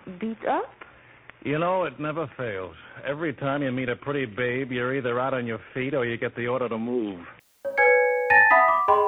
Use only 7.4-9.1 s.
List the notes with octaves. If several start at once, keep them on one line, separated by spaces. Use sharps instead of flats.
C#5
B4 C#5 G#5 G#6 C#7
G#5 A5 A6 A#6 D#7
E5 F#5 B5 D#6 B6
D6
G#4 D#5 G5 B5 C6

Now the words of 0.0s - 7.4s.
beat up? You know, it never fails. Every time you meet a pretty babe, you're either out on your feet or you get the order to move.